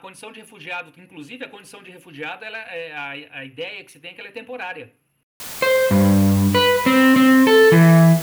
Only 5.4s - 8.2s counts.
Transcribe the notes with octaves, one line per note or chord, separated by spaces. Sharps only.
C5
G2
B4
C4
C4
A4
E3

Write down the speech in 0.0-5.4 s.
condição de refugiado, inclusive a condição de refugiado, ela é a, a ideia que se tem é que ela é temporária.